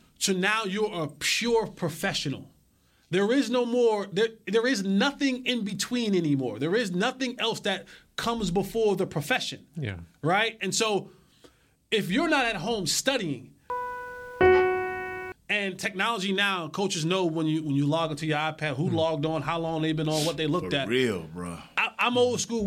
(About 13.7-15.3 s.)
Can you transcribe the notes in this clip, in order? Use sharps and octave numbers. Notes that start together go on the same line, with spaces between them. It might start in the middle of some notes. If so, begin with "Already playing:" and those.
Already playing: B4
F#4